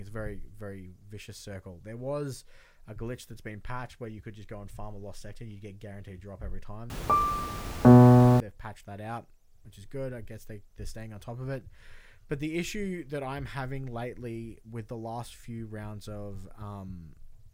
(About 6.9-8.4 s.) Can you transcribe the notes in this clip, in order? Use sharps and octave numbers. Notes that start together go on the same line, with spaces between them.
D6
B2